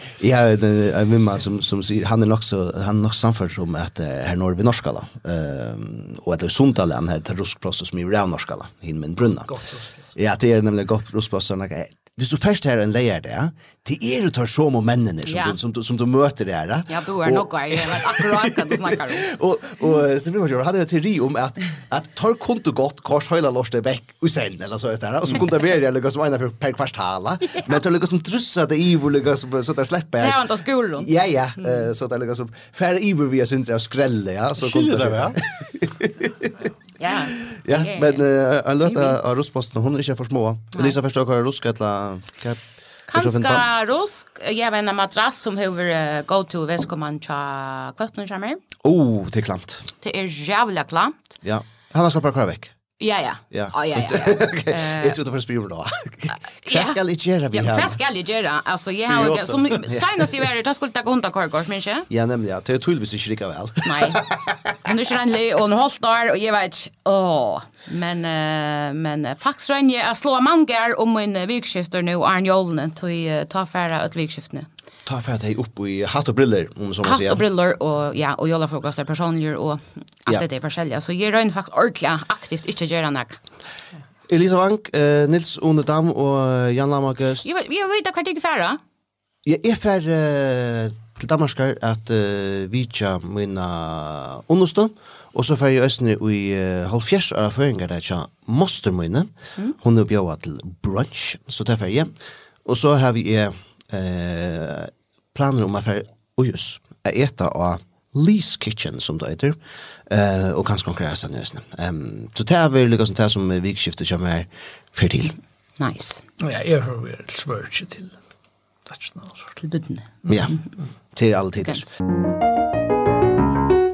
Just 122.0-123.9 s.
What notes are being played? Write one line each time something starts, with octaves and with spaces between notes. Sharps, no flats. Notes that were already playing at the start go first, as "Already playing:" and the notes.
Already playing: F#2
F3
D#4
A#3 F5
D#4 F5
A#1 D#5
B3 G#4
A#1 G#4
A#1 F#4
C#2
C#2
F#4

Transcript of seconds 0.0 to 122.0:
Ja, det min man som som säger han är också han är också samförd som att här norr vi Norskala. Ehm och at det är sunt här til ruskplats som är av Norskala. Hin men stevna. Ja, det er nämligen gott rostplastarna. Hvis du først her en leier det, det er du tar så med mennene som, ja. du, som, du, som du møter der. Ja, du er nok jeg vet akkurat hva du snakker om. og, og så blir man kjørt, hadde jeg teori om at, at tar kunde godt kors høyla lorste vekk og sen, eller så er det og så kunne det være lukka som ena per kvartala, men tar liksom som drussa det ivo, lukka som så der slipper. Det er anta skolen. Ja, ja, så der lukka som færre vi via syndra og skrelle, ja. Så kunde det, ja. Ja. Ja, men en løtt av russposten, hun er ikke for små. Elisa, forstår hva er rusk, eller hva Kanska rusk, jeg vet en madrass som hever go to Veskoman tja kvøttene kommer. Oh, det er klamt. Det er jævla klamt. Ja, han har skapat kvar vekk. Ja, ja. Ja, oh, ja, ja. ja. jag tror det var spyrer då. Vad ska jag göra? Ja, vad ska jag göra? Alltså, jag har som senast i världen, jag skulle ta konta korgårds, men inte? Ja, nämligen. Det är tydligvis inte lika väl. Nej. Nu är han le och nu hålls där och jag vet, åh. Men, men faktiskt rönjer jag slår mangar om min vikskifter nu, Arne Jolnen, tog ta färra åt vikskiftene ta för att hej upp i hatt och briller om som man säger. Hatt och briller och ja och jolla folk där personligen och allt det där förskälja så ger rön faktiskt ordla aktivt inte göra något. Elisa Wank, eh, Nils Onedam och Jan Lamakes. Jag vet inte vad det är färra. Jag är för eh, till Danmark att uh, vi tja mina understå. Och så får jag ösne i uh, halvfjärs av föringar där tja måste mina. Hon är bjöda till brunch, så där får jag. Och så har vi eh, eh, planer om affär være ujus. Jeg etter av Lee's Kitchen som det heter eh och kanske konkurrera sen just nu. Ehm så tar vi väl lika som det som vikskiftet kommer här för till. Nice. Ja, jag hör vi svärch till. That's not sort of den. Ja. Till all Tid